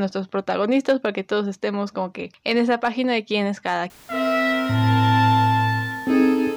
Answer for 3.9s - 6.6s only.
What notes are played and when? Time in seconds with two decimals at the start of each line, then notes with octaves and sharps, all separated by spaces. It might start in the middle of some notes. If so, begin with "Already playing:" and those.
4.10 C4 A#4 E5
4.69 A2 A5
6.07 C4 D#4 G#4 A4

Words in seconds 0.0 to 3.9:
nuestros protagonistas para que todos estemos como que en esa página de quién es cada